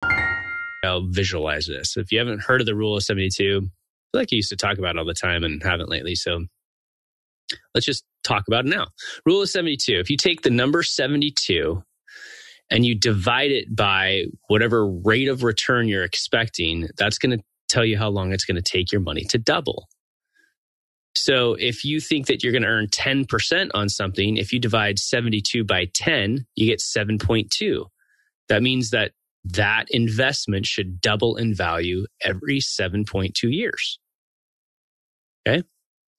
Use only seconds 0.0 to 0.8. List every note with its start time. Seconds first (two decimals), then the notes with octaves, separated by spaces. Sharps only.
0.03 F6
0.10 C7
0.18 A#6